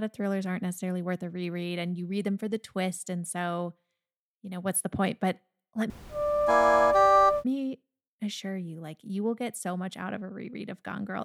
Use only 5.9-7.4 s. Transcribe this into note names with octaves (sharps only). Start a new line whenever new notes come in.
D5
A#3 E4 G#5
G4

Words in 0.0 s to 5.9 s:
of thrillers aren't necessarily worth a reread and you read them for the twist and so you know, what's the point? But let